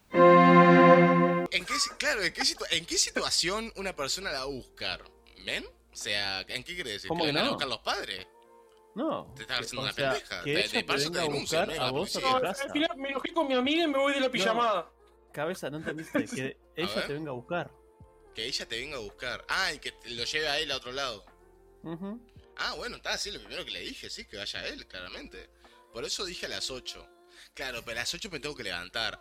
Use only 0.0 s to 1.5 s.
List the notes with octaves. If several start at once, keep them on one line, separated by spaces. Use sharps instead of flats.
F3 C4 F4 C5